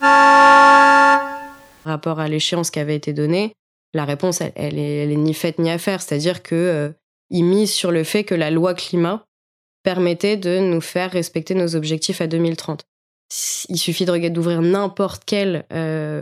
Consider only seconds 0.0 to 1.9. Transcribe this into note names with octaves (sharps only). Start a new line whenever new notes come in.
C#4 A5 F6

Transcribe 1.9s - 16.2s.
rapport à l'échéance qui avait été donnée, la réponse, elle, elle, est, ni faite ni à faire. C'est-à-dire que euh, il mise sur le fait que la loi climat permettait de nous faire respecter nos objectifs à 2030. Il suffit d'ouvrir n'importe quel